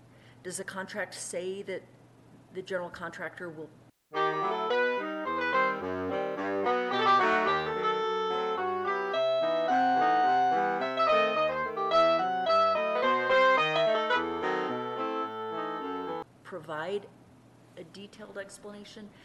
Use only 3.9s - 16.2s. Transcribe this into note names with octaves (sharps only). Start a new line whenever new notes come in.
D#3 G4
G4
F#3 A3 E4
A4
B2 B4
G3 D#4
E2 C5
B4
D#3 G3 C4 C5
F#2
D#3 G3 C4
G2
F#3 B3
B2 G4
A4
G4
F#3 A3 D#4 F#4
D#2 G4
A4
D#3 F#3
A4
F#2
F#3 A3 C4
G2 F#4
F#3 B3 E4 G4
C3 E5
E3 B3 D#4
C3 F#5
E3 A3 D#4
C3
E3 G3 B3
C3 E5
E5
D#3 A3 C4 D#5
D#2 D#5
C5
D#3 A3
G4
E2 E5
C3 F#3 F#5
G2 E5
F#3 A3 E4 D#5
B4
B2 C5
G3 C4 C5
D#3 D#5
E5
A3 D#4
A4
B4
E2 A4
D#3 F#3 C4 D#4
B2
A3 C4 E4
A2
E3 A3 D#4
F#2
E3 B3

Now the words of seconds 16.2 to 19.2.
provide a detailed explanation?